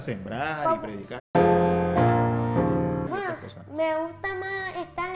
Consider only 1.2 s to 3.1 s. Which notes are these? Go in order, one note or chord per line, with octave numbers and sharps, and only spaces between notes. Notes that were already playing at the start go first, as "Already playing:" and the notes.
F1 F2 F3 G#3 F4
A#1 A#2 A#3 F4
D#2 C#3 F3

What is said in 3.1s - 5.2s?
y Bueno, otras cosas. me gusta más estar